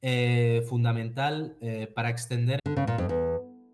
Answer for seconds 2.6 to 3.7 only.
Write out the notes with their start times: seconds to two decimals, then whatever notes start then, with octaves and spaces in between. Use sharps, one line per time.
2.66 D3
2.77 C#3
2.87 A#2
2.98 F2
3.09 E2